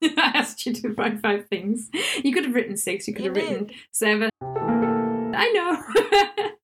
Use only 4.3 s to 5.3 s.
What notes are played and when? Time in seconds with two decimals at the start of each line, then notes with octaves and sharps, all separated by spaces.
4.41 C3
4.56 A4
4.61 E3 A3
4.68 A#3 A#4
4.81 C3 A4